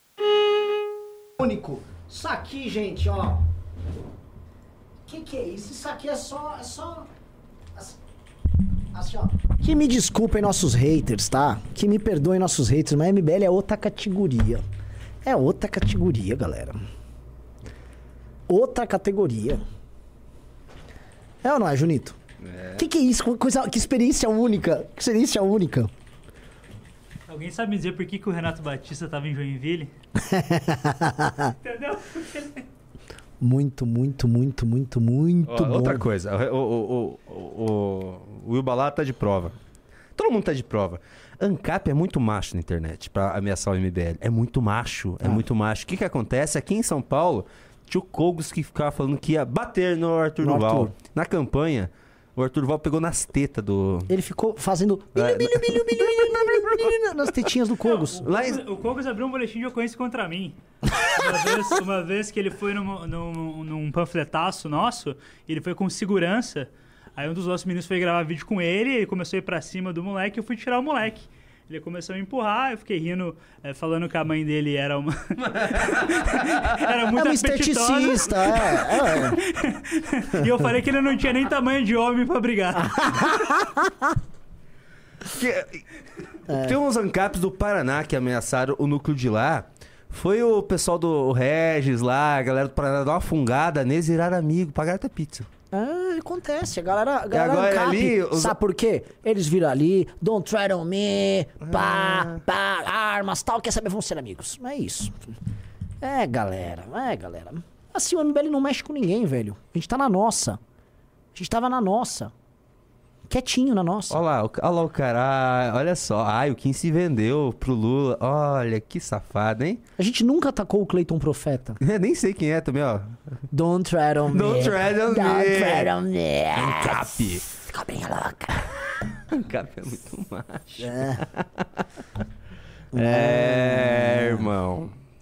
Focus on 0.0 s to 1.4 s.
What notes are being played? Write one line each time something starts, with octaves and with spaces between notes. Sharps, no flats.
G#4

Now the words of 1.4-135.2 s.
único. Isso aqui, gente, ó. Que que é isso? Isso aqui é só. É só. Assim, assim, ó. Que me desculpem nossos haters, tá? Que me perdoem nossos haters, mas MBL é outra categoria. É outra categoria, galera. Outra categoria. É ou não é, Junito? É. Que que é isso? Que Coisa, que experiência única. Que experiência única. Alguém sabe me dizer por que, que o Renato Batista tava em Joinville? Entendeu? Muito, muito, muito, muito, muito Ó, bom. outra coisa, o, o, o, o, o Will Balá tá de prova. Todo mundo tá de prova. ANCAP é muito macho na internet pra ameaçar o MBL. É muito macho, é Ah. muito macho. O que que acontece? Aqui em São Paulo, tinha o Kogos que ficava falando que ia bater no Arthur No Duval. Arthur. Na campanha, o Arthur Duval pegou nas tetas do... Ele ficou fazendo É, nas tetinhas do Cogos. O Cogos, o Cogos abriu um boletim de ocorrência contra mim. Uma vez, uma vez que ele foi num, num, num panfletaço nosso, ele foi com segurança. Aí um dos nossos meninos foi gravar vídeo com ele, ele começou a ir pra cima do moleque, eu fui tirar o moleque. Ele começou a me empurrar, eu fiquei rindo, eh, falando que a mãe dele era uma. era muito É um esteticista, é, e eu falei que ele não tinha nem tamanho de homem pra brigar. É. Tem uns ANCAPs do Paraná que ameaçaram o núcleo de lá. Foi o pessoal do Regis lá, a galera do Paraná dar uma fungada neles, viraram amigo, pagaram até pizza. Ah, acontece. A galera, a galera agora ANCAP, ali, os- sabe por quê? Eles viram ali, don't tread on me, pá, Ah. pá, armas, tal, quer saber, vão ser amigos. É isso. É, galera, é, galera. Assim, o MBL não mexe com ninguém, velho. A gente tá na nossa. A gente tava na nossa. Quietinho na nossa. Olha lá, o, olha lá o cara, ah, olha só, ai, o Kim se vendeu pro Lula, olha, que safado, hein? A gente nunca atacou o Cleiton Profeta. Nem sei quem é também, ó. Don't tread on me. Don't tread on Don't me. tread on me. ANCAP. Cobrinha louca. ANCAP é muito macho. É. É, irmão.